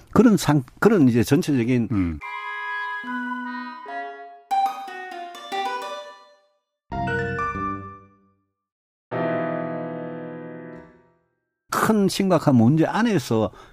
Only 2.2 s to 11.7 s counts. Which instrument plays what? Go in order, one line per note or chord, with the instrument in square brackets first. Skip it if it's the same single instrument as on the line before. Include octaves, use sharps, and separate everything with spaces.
[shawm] G#4 [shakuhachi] B5 [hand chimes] C6 C7 D7
[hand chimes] B3 F#6
[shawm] D#4
[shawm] C#4 [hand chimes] G#4 F5
[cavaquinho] G5
D#6
F#4
F4
D5
G4
B4
D5
[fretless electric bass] F#1 C2 [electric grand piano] F5 A#5
[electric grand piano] A#4 F#6 E7
A6
D6
[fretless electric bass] G2
[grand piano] B2 E3 F3 D#4 E4 G4